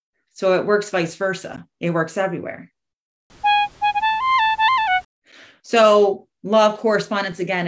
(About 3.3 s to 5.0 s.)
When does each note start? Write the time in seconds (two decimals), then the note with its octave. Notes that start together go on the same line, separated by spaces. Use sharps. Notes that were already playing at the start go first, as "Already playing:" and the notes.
3.44 G#5
3.82 G#5
3.94 G#5
4.01 A5
4.20 C6
4.39 A5
4.58 A5
4.68 C6
4.78 A5
4.87 F#5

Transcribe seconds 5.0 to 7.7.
So law of correspondence again